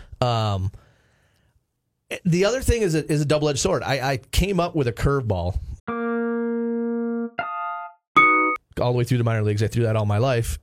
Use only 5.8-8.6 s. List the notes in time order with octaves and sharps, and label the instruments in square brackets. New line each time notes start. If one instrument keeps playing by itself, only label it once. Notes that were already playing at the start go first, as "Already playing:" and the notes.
[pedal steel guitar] A#3 D6
F5 A5 D#6
[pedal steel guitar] D#4 F#4 B4 [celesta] D#6 C#7